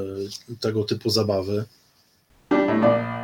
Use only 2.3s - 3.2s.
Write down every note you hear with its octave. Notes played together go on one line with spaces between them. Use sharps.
G3 D4 G4
A2
A#1 D5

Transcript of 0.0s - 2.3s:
tego typu zabawy.